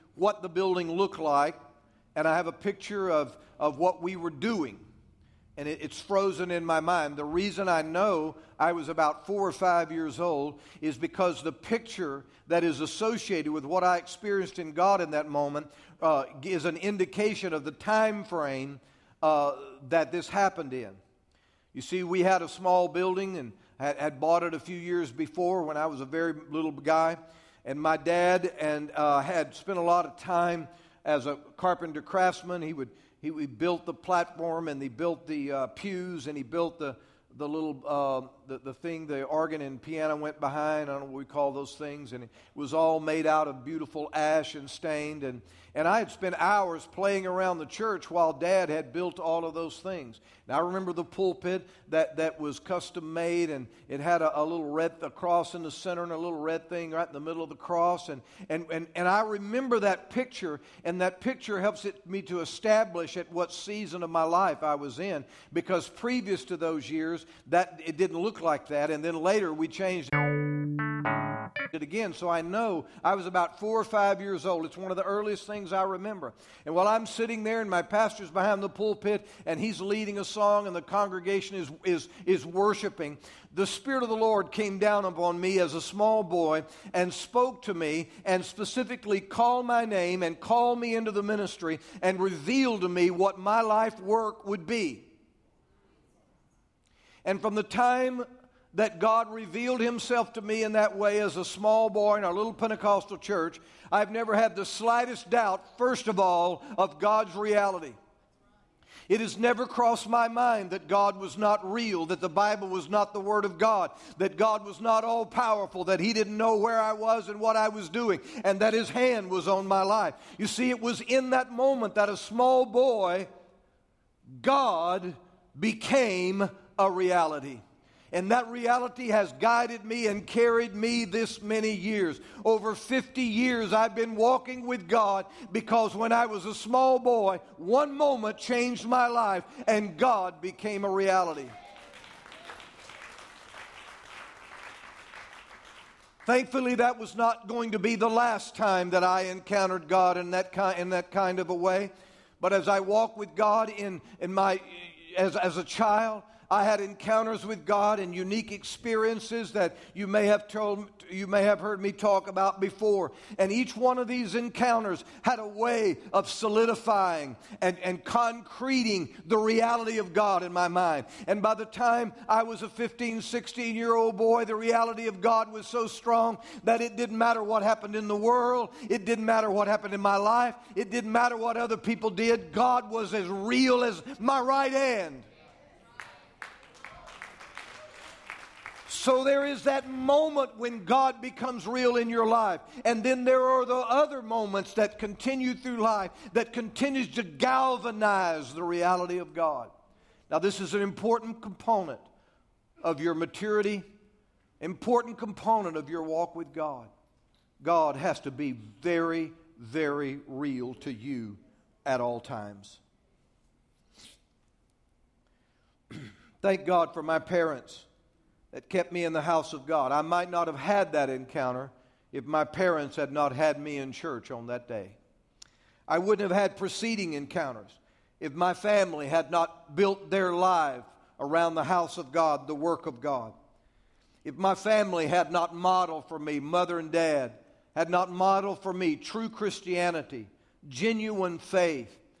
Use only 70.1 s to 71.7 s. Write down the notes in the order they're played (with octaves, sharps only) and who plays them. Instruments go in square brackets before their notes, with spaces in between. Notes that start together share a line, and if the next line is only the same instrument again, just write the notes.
[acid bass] D3 [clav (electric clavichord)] B3 C#5
[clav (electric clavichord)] A3
A2 G#3 C#4
C#4 D5